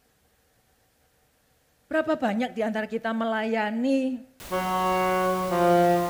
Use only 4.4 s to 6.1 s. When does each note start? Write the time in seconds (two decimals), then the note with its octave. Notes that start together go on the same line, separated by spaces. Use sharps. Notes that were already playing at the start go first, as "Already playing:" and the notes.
4.52 F#3
5.51 F3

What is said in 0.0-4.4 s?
Berapa banyak di antara kita melayani